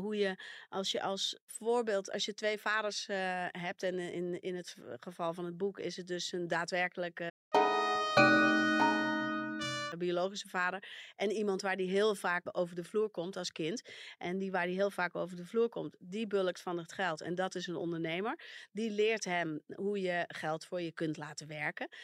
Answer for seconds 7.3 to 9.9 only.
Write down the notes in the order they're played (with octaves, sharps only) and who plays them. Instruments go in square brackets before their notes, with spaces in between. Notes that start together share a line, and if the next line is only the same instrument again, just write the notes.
[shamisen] A3 D#4 E4 [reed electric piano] G#4 F#5 [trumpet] D#5
[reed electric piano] C3 A3 D#4 [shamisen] F#4 G4 D5 [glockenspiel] F#6 D#7
[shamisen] C#3 A#5
[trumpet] D5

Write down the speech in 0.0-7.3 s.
hoe je, als je als voorbeeld, als je twee vaders eh, hebt, en in, in het geval van het boek is het dus een daadwerkelijk eh,